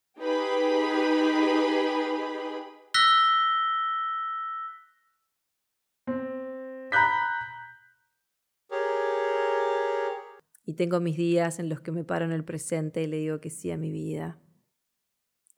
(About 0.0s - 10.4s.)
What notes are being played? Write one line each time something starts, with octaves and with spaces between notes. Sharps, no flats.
D#4 G4 G#4 B4 G5 B5
E6 F#6 A#6 B6 G7
C4
A#5 B5 F#6 G6 B6
G4 G#4 A#4 C#5